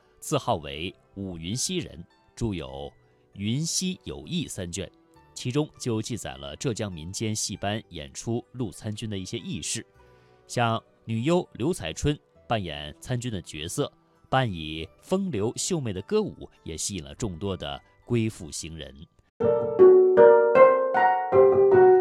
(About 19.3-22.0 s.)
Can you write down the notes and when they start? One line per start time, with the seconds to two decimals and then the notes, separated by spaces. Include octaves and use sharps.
19.40 A4 A#4 D5
19.60 A4
19.79 F#4
20.17 A#4 D5
20.55 C5
20.94 F#5 A#5
21.32 G4 C5
21.52 G4
21.71 F#4 F#5 A#5